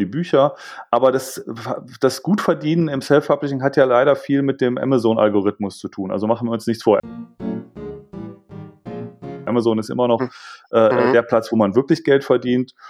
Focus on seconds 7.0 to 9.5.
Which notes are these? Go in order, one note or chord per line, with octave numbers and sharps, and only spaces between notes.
A#2 F3 A#3
A#2 F#3 A3 C#4 E4
D2 D3 F3 G#3
A2 E3 G3
G#2 D#3 G3
A#2 F3 G#3 C4 F4
C#3 F3 G#3 C#4 F4